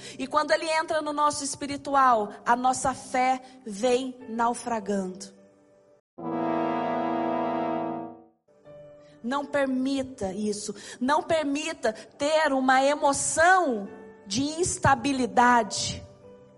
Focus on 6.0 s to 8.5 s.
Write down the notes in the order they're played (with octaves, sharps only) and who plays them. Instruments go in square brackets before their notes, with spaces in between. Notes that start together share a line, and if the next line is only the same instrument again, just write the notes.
[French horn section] E2 A2 E3 A#3 B3 E4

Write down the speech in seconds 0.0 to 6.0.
E quando ele entra no nosso espiritual, a nossa fé vem naufragando.